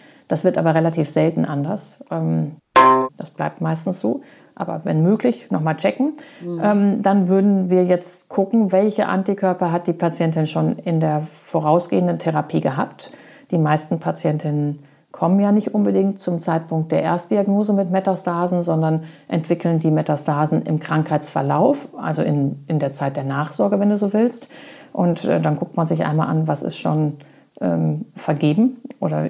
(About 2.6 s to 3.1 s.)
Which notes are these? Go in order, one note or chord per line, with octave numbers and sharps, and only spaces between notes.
C3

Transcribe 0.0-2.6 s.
Das wird aber relativ selten anders. Ähm,